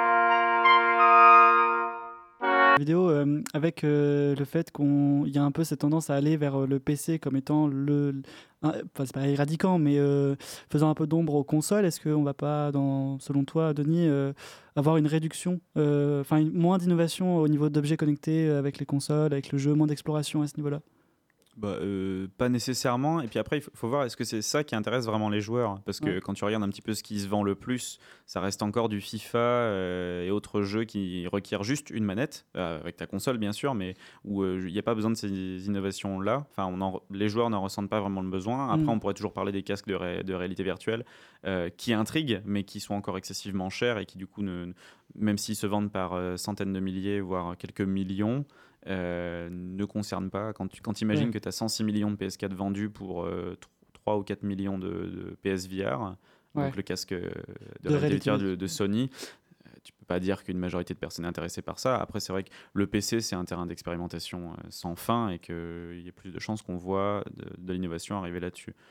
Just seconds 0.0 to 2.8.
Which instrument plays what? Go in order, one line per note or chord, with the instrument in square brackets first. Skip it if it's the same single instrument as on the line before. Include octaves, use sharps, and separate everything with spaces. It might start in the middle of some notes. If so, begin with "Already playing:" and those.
Already playing: [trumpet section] A#3 F4
A#5
C6
D#6
A#3 C#4 F#4